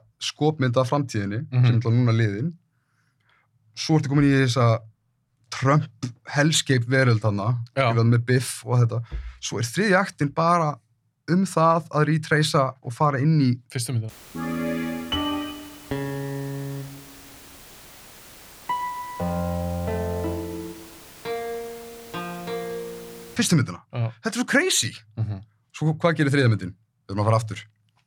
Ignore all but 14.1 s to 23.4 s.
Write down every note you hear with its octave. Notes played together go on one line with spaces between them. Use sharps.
E2 C#4 G#4 D5
D4 G4 D#5 F#7
C#3
B5
F2
A3
E4
A#3
F3
A#3